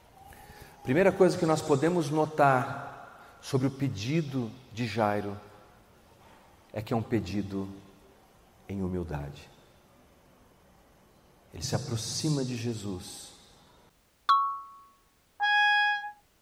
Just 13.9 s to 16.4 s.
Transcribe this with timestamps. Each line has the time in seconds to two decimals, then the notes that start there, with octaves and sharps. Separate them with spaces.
14.29 C#6 E6
15.42 G#5